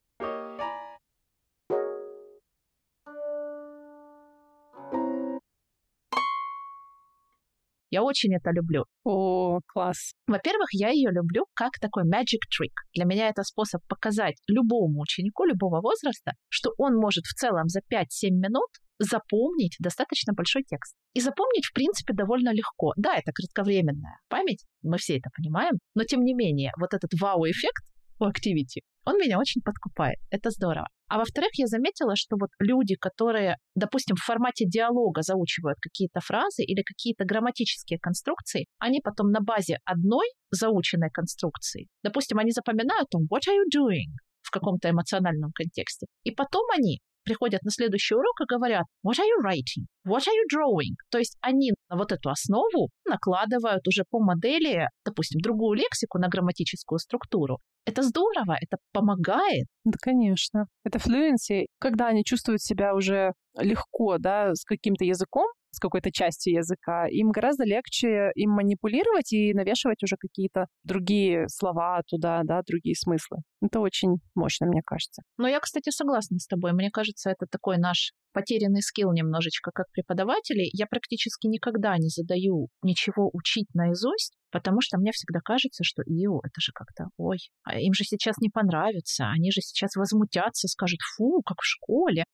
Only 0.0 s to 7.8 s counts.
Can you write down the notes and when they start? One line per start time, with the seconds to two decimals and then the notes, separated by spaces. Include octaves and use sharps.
0.20 A#3 G4 C#5 D#5
0.59 D5 G#5 A#5 B5
1.70 F#4 G#4 A#4 C#5 D#5
3.06 D4
4.73 C#3 F#3 B3
4.92 C4 E4 A#5
6.12 C6 C#6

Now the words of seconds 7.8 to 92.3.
Я очень это люблю. О, класс. Во-первых, я ее люблю как такой magic trick. Для меня это способ показать любому ученику любого возраста, что он может в целом за 5-7 минут запомнить достаточно большой текст. И запомнить, в принципе, довольно легко. Да, это кратковременная память, мы все это понимаем, но тем не менее, вот этот вау-эффект у Activity, он меня очень подкупает. Это здорово. А во-вторых, я заметила, что вот люди, которые, допустим, в формате диалога заучивают какие-то фразы или какие-то грамматические конструкции, они потом на базе одной заученной конструкции, допустим, они запоминают там «What are you doing?» в каком-то эмоциональном контексте. И потом они приходят на следующий урок и говорят «What are you writing? What are you drawing?» То есть они на вот эту основу накладывают уже по модели, допустим, другую лексику на грамматическую структуру. Это здорово, это помогает. Да, конечно. Это fluency, когда они чувствуют себя уже легко, да, с каким-то языком, с какой-то частью языка, им гораздо легче им манипулировать и навешивать уже какие-то другие слова туда, да, другие смыслы. Это очень мощно, мне кажется. Но я, кстати, согласна с тобой. Мне кажется, это такой наш потерянный скилл немножечко как преподаватели. Я практически никогда не задаю ничего учить наизусть, потому что мне всегда кажется, что ио, это же как-то, ой, а им же сейчас не понравится, они же сейчас возмутятся, скажут, фу, как в школе.